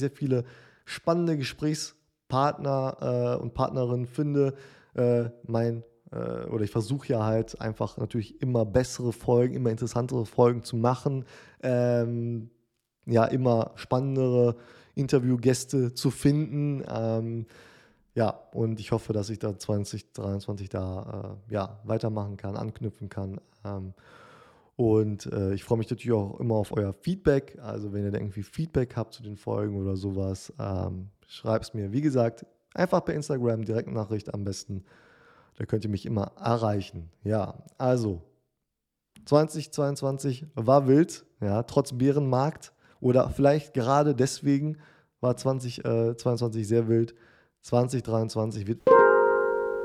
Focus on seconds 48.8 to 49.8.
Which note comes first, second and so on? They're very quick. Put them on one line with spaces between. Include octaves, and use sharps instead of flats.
C5 A#4 F#4 G#4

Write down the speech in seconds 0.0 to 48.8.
sehr viele spannende Gesprächspartner äh, und Partnerinnen finde. Äh, mein äh, oder ich versuche ja halt einfach natürlich immer bessere Folgen, immer interessantere Folgen zu machen. Ähm, ja immer spannendere Interviewgäste zu finden. Ähm, ja, und ich hoffe, dass ich da 2023 da äh, ja, weitermachen kann, anknüpfen kann. Ähm, und äh, ich freue mich natürlich auch immer auf euer Feedback. Also wenn ihr da irgendwie Feedback habt zu den Folgen oder sowas, ähm, schreibt es mir. Wie gesagt, einfach per Instagram, Direktnachricht am besten. Da könnt ihr mich immer erreichen. Ja, also 2022 war wild, ja, trotz Bärenmarkt. Oder vielleicht gerade deswegen war 2022 äh, sehr wild. 2023 wird